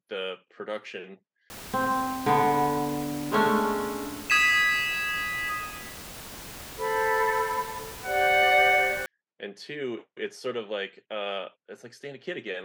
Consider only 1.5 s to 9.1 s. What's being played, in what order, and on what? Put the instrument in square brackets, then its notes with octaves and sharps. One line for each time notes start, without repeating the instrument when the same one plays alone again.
[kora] C4
D3 B3
G#3 A3 C#4 D4
[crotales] D#6 G#6 B6 D#7 E7
[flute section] A4 C5 B5
[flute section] G4 C5 D5 [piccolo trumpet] F#5